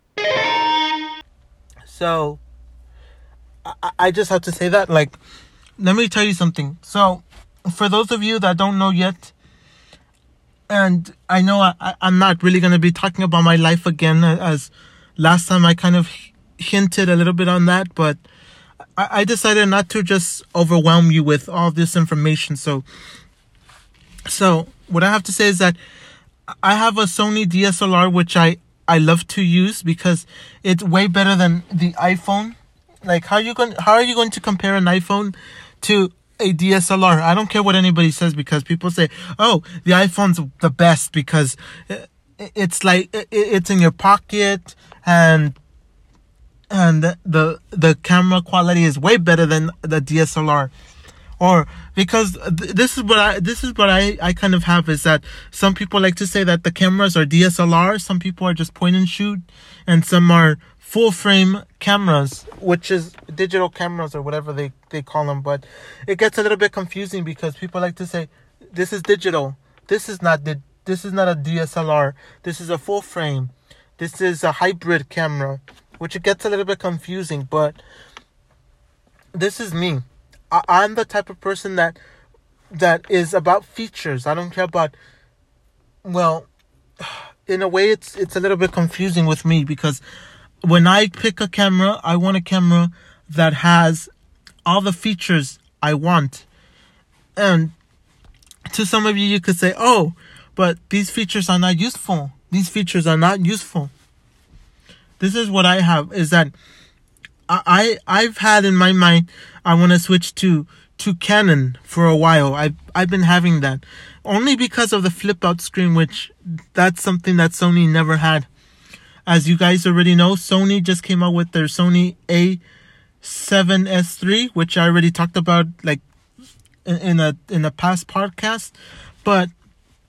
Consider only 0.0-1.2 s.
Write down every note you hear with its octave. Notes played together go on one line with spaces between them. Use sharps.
G#4
D#5
C5
A4
D#4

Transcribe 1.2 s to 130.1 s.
So, I, I just have to say that. Like, let me tell you something. So, for those of you that don't know yet, and I know I, I'm not really going to be talking about my life again, as last time I kind of hinted a little bit on that, but I, decided not to just overwhelm you with all this information. So, so what I have to say is that I have a Sony DSLR which I I love to use because it's way better than the iPhone. Like how you going how are you going to compare an iPhone to a DSLR? I don't care what anybody says because people say, "Oh, the iPhone's the best because it's like it's in your pocket and and the the camera quality is way better than the DSLR or because th- this is what I this is what I I kind of have is that some people like to say that the cameras are DSLR, some people are just point and shoot, and some are full frame cameras, which is digital cameras or whatever they they call them. But it gets a little bit confusing because people like to say this is digital, this is not di- this is not a DSLR, this is a full frame, this is a hybrid camera which it gets a little bit confusing, but this is me. I, I'm the type of person that that is about features. I don't care about well, in a way it's it's a little bit confusing with me because when I pick a camera, I want a camera that has all the features I want. And to some of you you could say, "Oh, but these features are not useful. These features are not useful." This is what I have is that I, I have had in my mind I want to switch to to Canon for a while. I I've, I've been having that only because of the flip out screen, which that's something that Sony never had. As you guys already know, Sony just came out with their Sony A7S3, which I already talked about like in, in a in a past podcast. But